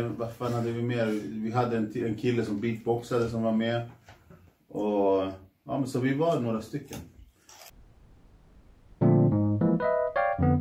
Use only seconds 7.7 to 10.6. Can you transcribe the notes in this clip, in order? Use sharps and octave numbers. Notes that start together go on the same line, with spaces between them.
A#2 D3 F3 A3 C4 D4
G#2
E3 F3 G#3 A#3
B4 D#5 E5
C#5 D5 F5 G5
F2 D3 B3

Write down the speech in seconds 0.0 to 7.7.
vad fan hade vi mer? Vi hade en, en kille som beatboxade som var med. Och, ja men så vi var några stycken.